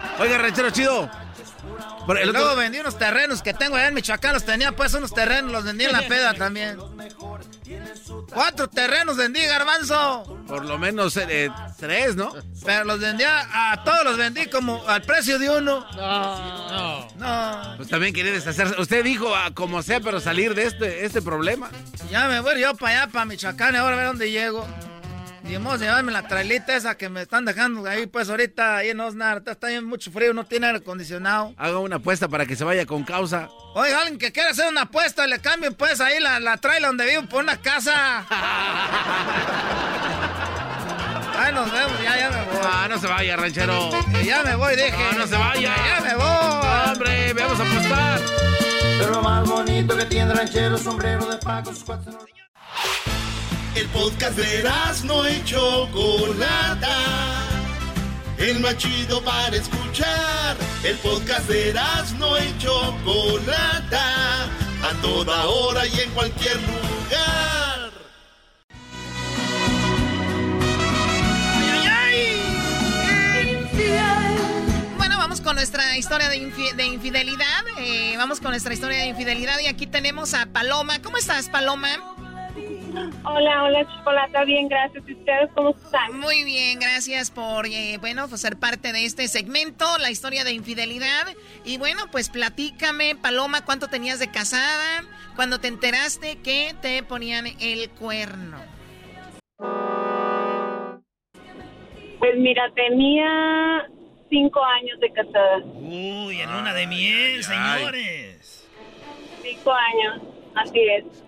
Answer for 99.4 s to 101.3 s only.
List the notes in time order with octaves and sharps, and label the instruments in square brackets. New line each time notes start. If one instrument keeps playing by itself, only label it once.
[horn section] F#3 G#3 B3 G4 D5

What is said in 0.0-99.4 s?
Oiga, ranchero chido. Luego vendí unos terrenos que tengo allá en Michoacán, los tenía pues unos terrenos, los vendí en la peda también. Cuatro terrenos vendí, garbanzo. Por lo menos eh, tres, ¿no? Pero los vendía, a todos los vendí como al precio de uno. No, no. Pues también quería deshacerse. Usted dijo a como sea, pero salir de este, este problema. Ya me voy yo para allá, para Michoacán, ahora a ver dónde llego. Y vamos a llevarme la trailita esa que me están dejando ahí, pues ahorita ahí en Osnar. Está bien mucho frío, no tiene aire acondicionado. Haga una apuesta para que se vaya con causa. Oiga, alguien que quiera hacer una apuesta, le cambien pues ahí la, la trailer donde vivo por una casa. Ay, nos vemos, ya, ya me voy. Ah, no se vaya, ranchero. ya me voy, deje. No, no se vaya. Ya me voy. Hombre, vamos a apostar. Pero lo más bonito que tiene ranchero, sombrero de paco, sus cuatro... El podcast de no y Chocolata. El más chido para escuchar. El podcast de no y Chocolata. A toda hora y en cualquier lugar. Bueno, vamos con nuestra historia de, infidelidad. Eh, vamos con nuestra historia de infidelidad y aquí tenemos a Paloma. ¿Cómo estás, Paloma? Hola, hola Chocolata, bien, gracias. ¿Y ustedes cómo están? Muy bien, gracias por, eh, bueno, pues ser parte de este segmento, la historia de infidelidad. Y bueno, pues platícame, Paloma, ¿cuánto tenías de casada? Cuando te enteraste que te ponían el cuerno.